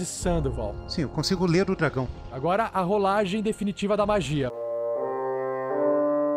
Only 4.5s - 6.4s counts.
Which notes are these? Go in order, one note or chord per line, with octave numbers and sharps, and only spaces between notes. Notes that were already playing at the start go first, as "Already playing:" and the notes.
Already playing: A#2
C3
D3